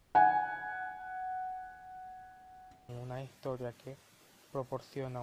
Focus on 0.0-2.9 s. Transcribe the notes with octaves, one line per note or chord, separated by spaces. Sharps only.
F#5 G#5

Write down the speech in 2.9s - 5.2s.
una historia que proporciona